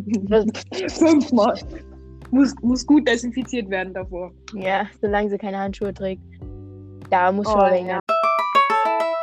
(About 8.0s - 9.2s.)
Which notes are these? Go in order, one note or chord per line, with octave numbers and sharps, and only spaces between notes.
E5
D6
B5
C#5
A4
E4
E5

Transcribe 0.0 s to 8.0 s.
Fünfmal. Muss, muss gut desinfiziert werden davor. Ja, solange sie keine Handschuhe trägt. Da muss schon Oh, wegen ja.